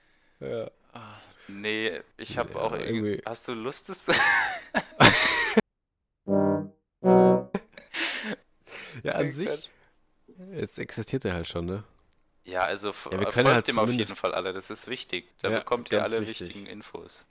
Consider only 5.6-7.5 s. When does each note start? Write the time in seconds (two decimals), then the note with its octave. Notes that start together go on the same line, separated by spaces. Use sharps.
6.25 G2 D#3 G3
7.04 C2 B2 F#3